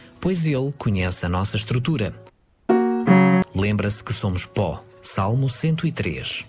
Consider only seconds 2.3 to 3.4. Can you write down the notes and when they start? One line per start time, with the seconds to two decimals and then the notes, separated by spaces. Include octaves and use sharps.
2.69 A#3 F#4
3.07 C#3 F#3